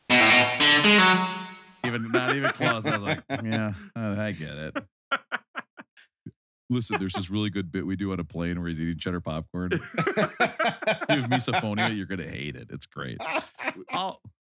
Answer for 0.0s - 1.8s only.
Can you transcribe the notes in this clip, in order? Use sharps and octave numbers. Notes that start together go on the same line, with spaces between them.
B2
A2
B2
D3
G#3
F#3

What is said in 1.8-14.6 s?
not even not even close. I was like, yeah, I I get it. Listen, there's this really good bit we do on a plane where he's eating cheddar popcorn. you have misophonia, you're gonna hate it. It's great. I'll,